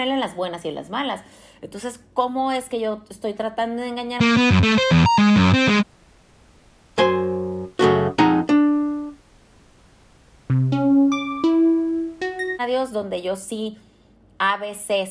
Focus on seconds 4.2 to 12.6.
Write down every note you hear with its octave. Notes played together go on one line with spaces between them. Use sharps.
A#3
B3
F#2
A3
C5
E2
A#5
G#3
F#2
C4
G#3
F#2 C5 G#5 C6
F#2 C#3 A3 F#4
F2 G#3 D#4 F#5 G#5 A#5
D4
C3
C#4
D6
E4
F#4
A#6